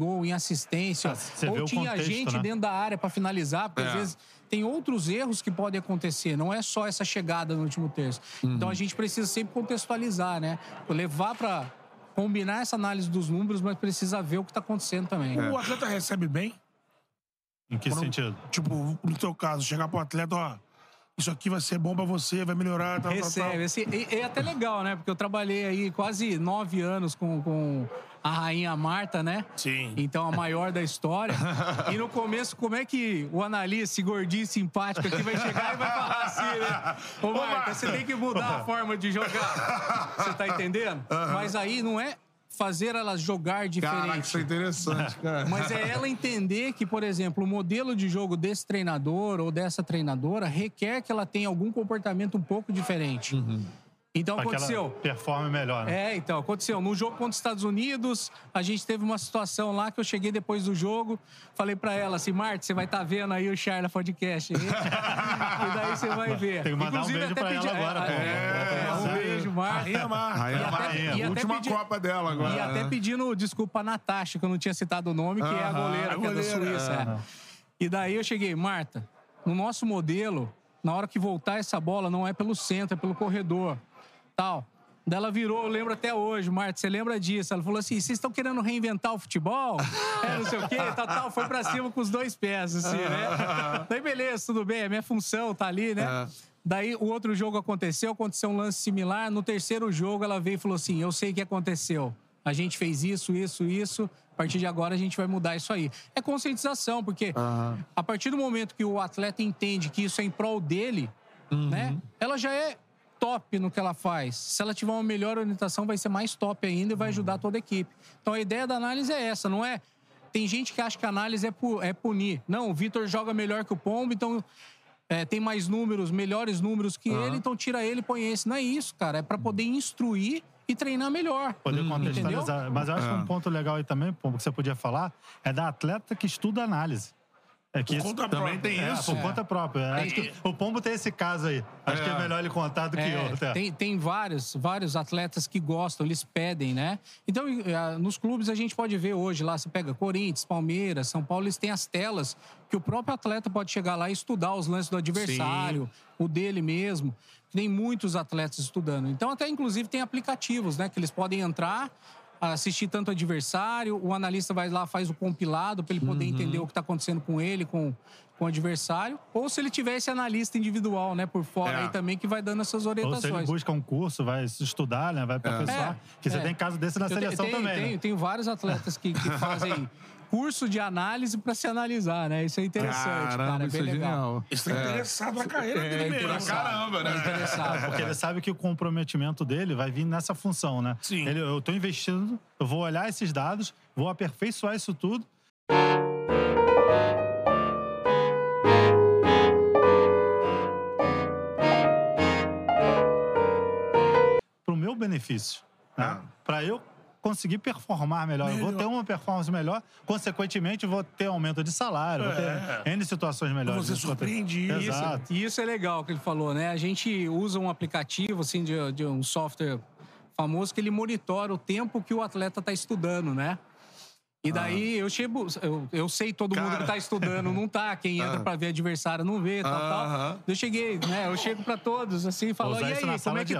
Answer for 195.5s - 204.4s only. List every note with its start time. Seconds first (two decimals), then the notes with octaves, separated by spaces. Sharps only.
195.69 D3 F#3 D4 F4 A#4
196.29 D#2 D3 F3 B4
196.57 A#4
196.67 B4
196.77 D5
196.87 G#2 D#3 F#3 D4 F4 D#5
197.17 D#5
197.46 D2 D3 F3 D5
198.05 D3 G#3 B3 B4
198.64 G#2 D#3 A#3 F4 G#4
199.23 F2 D3 G#3 B3 G#4
199.75 D5
199.82 F#2 D#3 A#3 D4 B4
200.42 F#2 D3 F3 A#3
200.99 F2 D3 G#3 B3 D#4 D5
201.58 D3 F3 A#3 D#4 D#5
201.72 F5
201.84 D#5
202.17 F2 D#3 G#3 D#4
202.69 F5
202.76 D2 D3 G#3 D#5
202.88 D5
202.96 B4
203.35 F#2 D3 G#3 A#4
203.94 F2 D3 F3 A#3 F4 A#4
204.14 B4